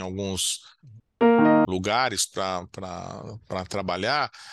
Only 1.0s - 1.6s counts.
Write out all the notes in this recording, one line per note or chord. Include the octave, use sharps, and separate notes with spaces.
A#3 A#4
D#3
D#5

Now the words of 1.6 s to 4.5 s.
lugares para trabalhar